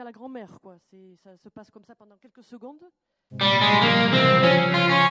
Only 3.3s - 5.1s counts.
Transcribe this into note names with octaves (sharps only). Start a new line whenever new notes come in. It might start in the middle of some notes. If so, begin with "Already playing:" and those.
Already playing: G#2 C3
A#2 G3
G#3
G3
C#3 F3 A#3
C3 E3 C4
G3
C#3 F3 C#4
F4
C#4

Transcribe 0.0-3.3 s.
la grand-mère. Ça se passe comme ça pendant quelques secondes.